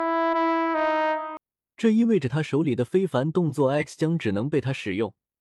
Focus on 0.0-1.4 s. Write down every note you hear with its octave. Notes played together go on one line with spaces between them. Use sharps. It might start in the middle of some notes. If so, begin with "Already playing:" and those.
Already playing: E4
E4
D#4